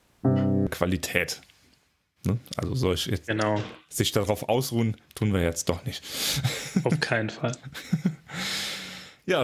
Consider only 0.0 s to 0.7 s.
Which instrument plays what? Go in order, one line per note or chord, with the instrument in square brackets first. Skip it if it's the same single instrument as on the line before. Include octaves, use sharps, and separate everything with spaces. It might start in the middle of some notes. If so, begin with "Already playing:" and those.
[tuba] G2 [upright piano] C3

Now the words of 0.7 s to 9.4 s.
Qualität. Ne? Also soll ich jetzt genau. sich darauf ausruhen, tun wir jetzt doch nicht. Auf keinen Fall. ja,